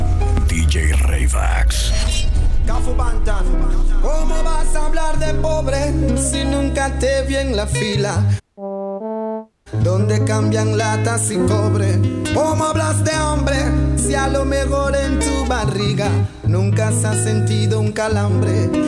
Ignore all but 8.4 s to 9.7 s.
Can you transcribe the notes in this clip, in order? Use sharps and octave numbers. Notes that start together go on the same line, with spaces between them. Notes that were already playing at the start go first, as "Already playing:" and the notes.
G3
A3